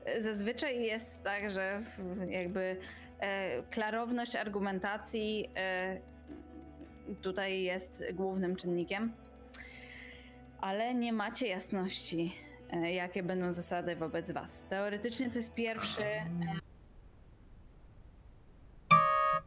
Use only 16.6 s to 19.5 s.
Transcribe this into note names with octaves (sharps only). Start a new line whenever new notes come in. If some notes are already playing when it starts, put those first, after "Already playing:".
C#5 D#5 D6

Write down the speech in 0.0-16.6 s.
Zazwyczaj jest tak, że jakby e, klarowność argumentacji e, tutaj jest głównym czynnikiem, ale nie macie jasności, e, jakie będą zasady wobec was. Teoretycznie to jest pierwszy, e,